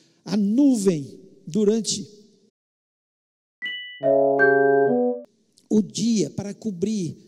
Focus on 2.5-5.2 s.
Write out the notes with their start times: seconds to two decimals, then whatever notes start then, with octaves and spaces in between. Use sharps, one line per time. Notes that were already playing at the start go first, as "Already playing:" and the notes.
3.62 B6 F#7
4.03 C#3 C#5 D#5 E5
4.38 G4 G#4 G6
4.87 B3 D5